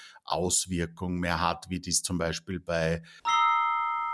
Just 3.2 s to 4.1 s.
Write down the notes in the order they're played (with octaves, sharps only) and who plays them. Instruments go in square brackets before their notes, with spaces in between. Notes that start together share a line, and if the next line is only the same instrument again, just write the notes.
[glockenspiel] A#5 D#6 E6 A#6 C7 G7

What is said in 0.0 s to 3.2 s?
Auswirkung mehr hat, wie dies zum Beispiel bei